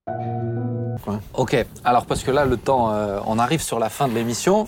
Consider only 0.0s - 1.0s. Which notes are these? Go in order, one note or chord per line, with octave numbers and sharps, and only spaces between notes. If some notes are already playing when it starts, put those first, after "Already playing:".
A#2 E5 F#5
A#2
A#2
B3
A#2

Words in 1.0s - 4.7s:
Quoi. Ok, alors parce que là, le temps, euh, on arrive sur la fin de l'émission.